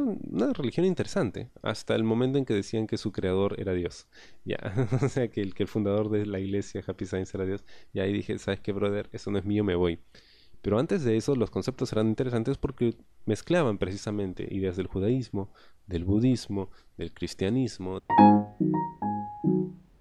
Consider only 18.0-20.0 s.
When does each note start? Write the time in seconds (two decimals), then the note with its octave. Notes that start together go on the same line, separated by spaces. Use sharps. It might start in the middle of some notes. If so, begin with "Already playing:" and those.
18.10 A#5
18.18 G#2 G#5
18.60 D#3 F#3
18.74 A#5
19.02 G#2 G#5
19.44 D#3 F#3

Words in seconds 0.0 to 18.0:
una religión interesante, hasta el momento en que decían que su creador era Dios. Ya, o sea, que el, que el fundador de la iglesia Happy Science era Dios. Y ahí dije, ¿sabes qué, brother? Eso no es mío, me voy. Pero antes de eso, los conceptos eran interesantes porque mezclaban precisamente ideas del judaísmo, del budismo, del cristianismo,